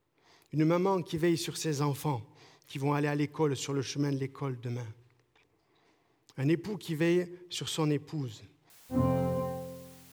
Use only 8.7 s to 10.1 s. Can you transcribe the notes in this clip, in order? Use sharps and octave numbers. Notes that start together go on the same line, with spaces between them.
F2 C3 C4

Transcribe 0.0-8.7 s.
une maman qui veille sur ses enfants qui vont aller à l'école, sur le chemin de l'école demain, un époux qui veille sur son épouse.